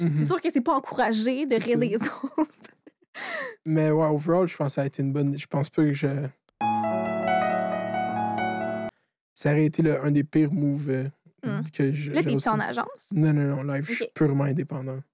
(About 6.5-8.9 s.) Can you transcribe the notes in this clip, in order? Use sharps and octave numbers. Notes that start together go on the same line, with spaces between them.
A2 G#5
E5
F#3
E5
F#3 E5
F#5
D#5
F#3 E5
D#5
A2
F#5
A2
G#5
F#3 F#5
E5
A2